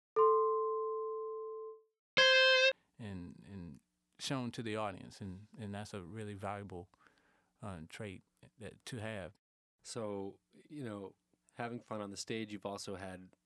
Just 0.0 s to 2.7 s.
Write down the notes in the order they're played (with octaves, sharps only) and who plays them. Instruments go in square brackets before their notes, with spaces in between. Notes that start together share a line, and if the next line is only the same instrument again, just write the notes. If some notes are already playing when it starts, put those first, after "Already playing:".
[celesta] A4 C6
[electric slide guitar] C5 [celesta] G#6 C7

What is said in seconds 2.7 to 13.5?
and and shown to the audience, and and that's a really valuable uh, trait that to have. So, you know, having fun on the stage, you've also had